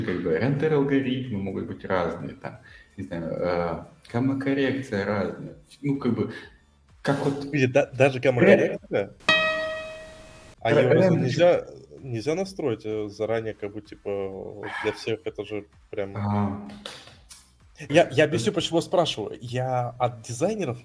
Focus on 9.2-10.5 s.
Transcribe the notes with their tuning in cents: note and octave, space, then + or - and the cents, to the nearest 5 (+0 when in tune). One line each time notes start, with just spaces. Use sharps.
D#5 +30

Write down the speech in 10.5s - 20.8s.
а ее нельзя, нельзя настроить э, заранее, как бы, типа, для всех это же прям... А, я, я объясню, почему спрашиваю. Я от дизайнеров,